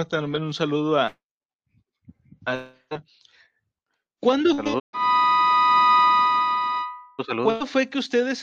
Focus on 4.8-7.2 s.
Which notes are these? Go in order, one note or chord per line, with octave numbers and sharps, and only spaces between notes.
B5 D#6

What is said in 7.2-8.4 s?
¿Cuándo, fue que ustedes